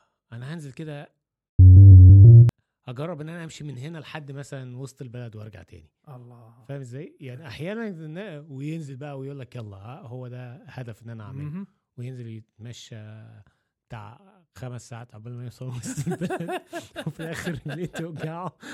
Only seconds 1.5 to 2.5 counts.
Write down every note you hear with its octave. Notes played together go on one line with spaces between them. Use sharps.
F#2
G2
F#2
G2
A#2